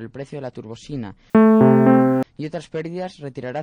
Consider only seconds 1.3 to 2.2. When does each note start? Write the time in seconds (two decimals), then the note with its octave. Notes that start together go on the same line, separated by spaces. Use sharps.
1.35 A3
1.61 C3
1.86 C4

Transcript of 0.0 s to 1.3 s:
el precio de la turbosina